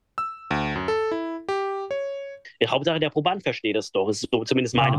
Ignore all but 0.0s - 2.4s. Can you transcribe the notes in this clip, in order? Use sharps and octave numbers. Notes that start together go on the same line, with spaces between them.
E6
D2
F#2
A4
E4
G4
C#5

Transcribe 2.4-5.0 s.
Hauptsache der Proband versteht es doch. Das ist so zumindest meine ja.